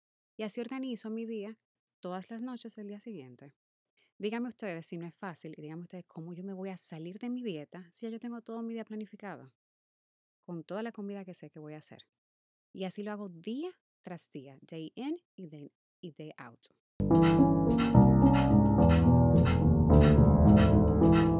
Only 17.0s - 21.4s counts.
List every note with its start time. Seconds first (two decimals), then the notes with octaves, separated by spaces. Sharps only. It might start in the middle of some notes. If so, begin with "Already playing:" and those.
Already playing: G1
17.11 E3
17.39 C#4
17.67 A#3
17.94 C2
18.22 C#4
18.50 G#2
18.78 E2
19.06 B2
19.34 F1
19.62 D#2
19.90 D2
20.17 E1
20.45 G#2
20.73 G#2
21.01 E3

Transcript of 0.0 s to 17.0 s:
Y así organizo mi día todas las noches del día siguiente. Díganme ustedes si no es fácil y díganme ustedes cómo yo me voy a salir de mi dieta si ya yo tengo todo mi día planificado, con toda la comida que sé que voy a hacer. Y así lo hago día tras día, day in y day, y day out.